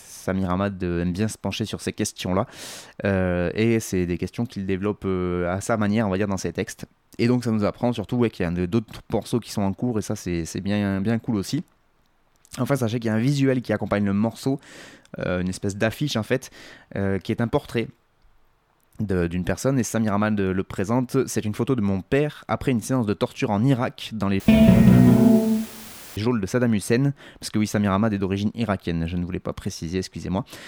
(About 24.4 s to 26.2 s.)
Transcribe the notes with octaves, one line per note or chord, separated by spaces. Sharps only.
C#2 A3
B2 F#3
B2 F#3
B2 A3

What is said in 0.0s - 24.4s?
Samir Ahmad euh, aime bien se pencher sur ces questions-là. Euh, et c'est des questions qu'il développe euh, à sa manière, on va dire, dans ses textes. Et donc ça nous apprend surtout ouais, qu'il y a d'autres morceaux qui sont en cours, et ça c'est bien, cool aussi. Enfin, sachez qu'il y a un visuel qui accompagne le morceau, une espèce d'affiche en fait, qui est un portrait d'une personne et Samir Ahmad le présente. C'est une photo de mon père après une séance de torture en Irak dans les